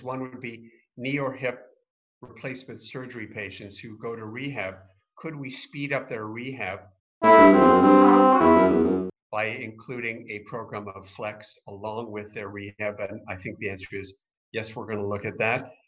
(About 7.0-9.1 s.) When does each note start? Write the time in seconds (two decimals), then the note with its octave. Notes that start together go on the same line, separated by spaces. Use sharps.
7.23 A2 E4
7.38 G2
7.53 F#2 C4
7.61 E2
7.68 F#2
7.82 G2 C4
8.03 B3
8.12 C4
8.33 F#4
8.40 E2 E4
8.55 F#2
8.70 E2
8.84 F#2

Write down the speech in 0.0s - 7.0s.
One would be knee or hip replacement surgery patients who go to rehab. Could we speed up their rehab